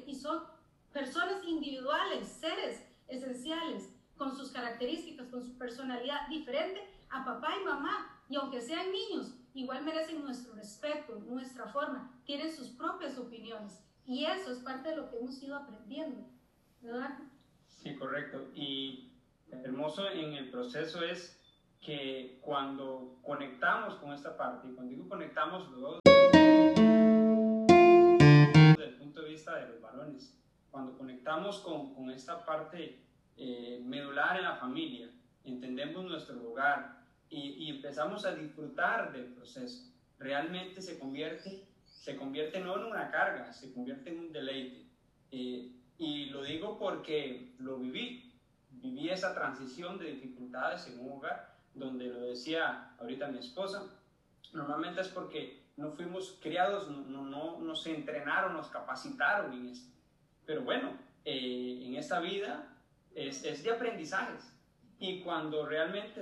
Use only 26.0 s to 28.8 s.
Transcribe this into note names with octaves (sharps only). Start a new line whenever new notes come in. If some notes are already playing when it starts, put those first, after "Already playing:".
C#5
D#4
A3
F4
D3
D#3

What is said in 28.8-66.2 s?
desde el punto de vista de los varones, cuando conectamos con, con esta parte eh, medular en la familia, entendemos nuestro lugar y, y, empezamos a disfrutar del proceso, realmente se convierte, se convierte no en una carga, se convierte en un deleite. Eh, y lo digo porque lo viví, viví esa transición de dificultades en un hogar, donde lo decía ahorita mi esposa, normalmente es porque no fuimos criados, no, no, no nos entrenaron, nos capacitaron en esto. Pero bueno, eh, en esta vida es, es, de aprendizajes. Y cuando realmente